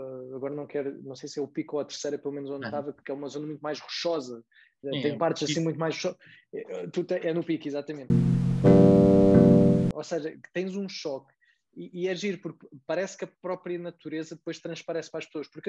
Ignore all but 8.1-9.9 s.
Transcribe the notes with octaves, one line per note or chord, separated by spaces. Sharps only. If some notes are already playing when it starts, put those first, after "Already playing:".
Already playing: C3 F3 A#3
G2 C3 F3 A#3
C3 F3 A#3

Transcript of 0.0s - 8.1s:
agora não quero, não sei se é o pico ou a terceira, pelo menos onde uhum. estava, porque é uma zona muito mais rochosa, tem é, partes assim muito mais. É no pico, exatamente.